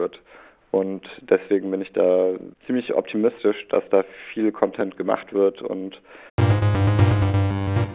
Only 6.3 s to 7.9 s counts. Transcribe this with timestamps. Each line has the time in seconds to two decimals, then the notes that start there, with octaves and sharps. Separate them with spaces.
6.38 G2 A#2
6.50 G#2
6.62 G#2
6.74 G2
6.86 G#2
6.99 G2 A#2
7.11 G#2
7.22 G2
7.34 G2
7.76 A#2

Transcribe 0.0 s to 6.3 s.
wird. Und deswegen bin ich da ziemlich optimistisch, dass da viel Content gemacht wird und